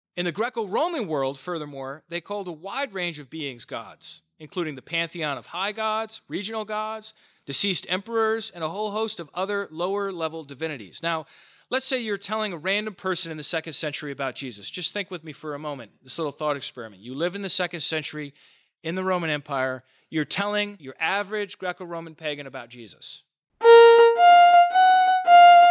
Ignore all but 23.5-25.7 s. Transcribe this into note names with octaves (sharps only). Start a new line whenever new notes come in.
A#4
F5
F#5
F5